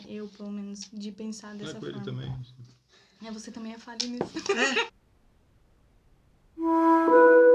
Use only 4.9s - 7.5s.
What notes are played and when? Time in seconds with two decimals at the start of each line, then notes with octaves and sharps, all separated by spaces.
6.58 E4
7.10 B4